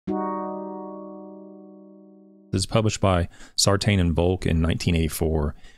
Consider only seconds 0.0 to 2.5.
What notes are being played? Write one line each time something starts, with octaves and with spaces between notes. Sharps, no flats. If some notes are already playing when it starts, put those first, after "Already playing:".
G3 D#4 F#4